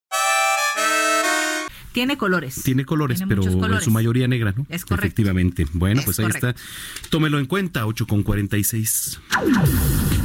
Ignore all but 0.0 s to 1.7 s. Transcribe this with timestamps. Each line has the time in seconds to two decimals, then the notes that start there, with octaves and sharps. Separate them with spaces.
0.13 D5 E5 G5
0.57 D5 G#5
0.77 A3 D#4 E5
1.23 D#4 F4 F#4